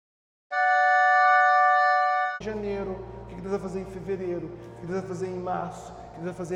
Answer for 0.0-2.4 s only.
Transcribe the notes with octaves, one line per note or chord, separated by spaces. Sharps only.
D5 F#5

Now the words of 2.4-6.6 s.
janeiro, o que Deus vai fazer em fevereiro, o que Deus vai fazer em março, o que Deus vai fazer